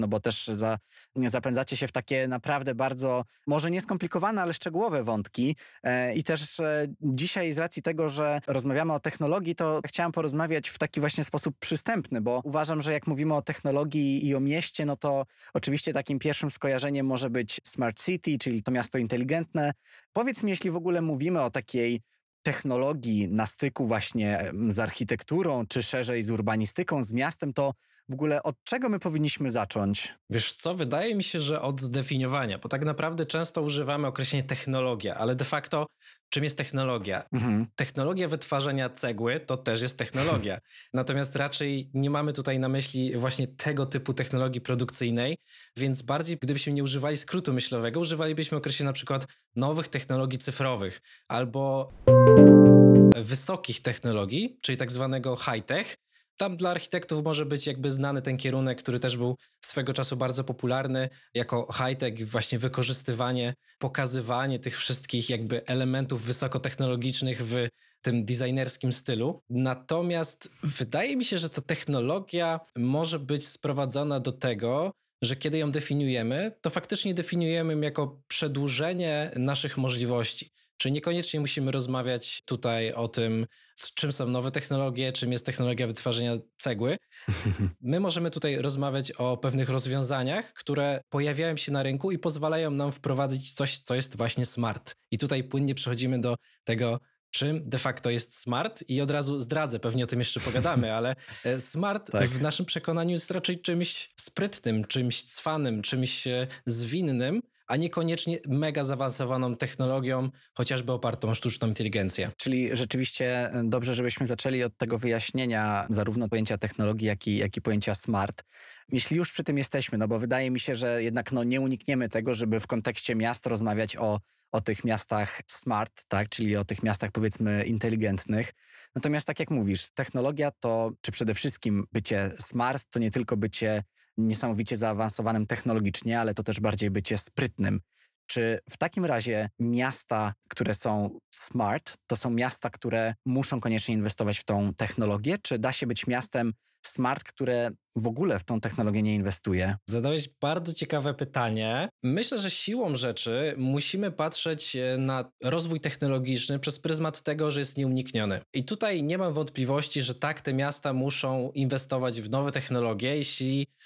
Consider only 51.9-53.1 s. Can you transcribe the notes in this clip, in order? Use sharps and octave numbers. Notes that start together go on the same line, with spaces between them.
B2 C5
A4
G3 D4
G4
B2
G3